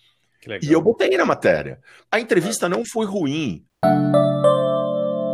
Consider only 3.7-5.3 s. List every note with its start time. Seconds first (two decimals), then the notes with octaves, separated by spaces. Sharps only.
3.83 C#3 F#3 A3 D4 E5 F#5
4.14 D5 E5
4.44 C5 D5